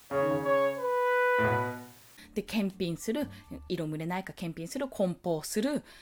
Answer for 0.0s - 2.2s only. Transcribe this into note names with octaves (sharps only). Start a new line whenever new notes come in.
C#3 C#5
D#3
C#3
C#5
B4
A2
B2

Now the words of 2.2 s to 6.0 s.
で、検品する。色蒸れないか検品する。梱包する。